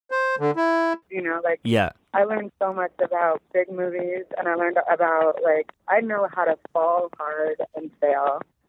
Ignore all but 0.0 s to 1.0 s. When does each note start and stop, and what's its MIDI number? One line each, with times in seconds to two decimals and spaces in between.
0.11 0.35 72
0.39 0.51 50
0.56 0.93 64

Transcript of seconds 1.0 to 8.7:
You know, like Yeah. I learned so much about big movies, and I learned about like I know how to fall hard and fail,